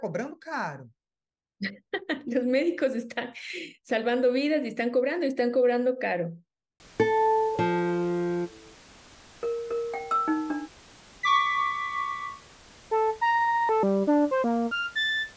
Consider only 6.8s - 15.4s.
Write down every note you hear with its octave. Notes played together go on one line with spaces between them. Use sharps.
A4
F3
A#4
A#4
G5
E6
D#4
D4
C#6 D6 B6
A4
A#5
A4
G3
D4
C5
A#3
F6
A6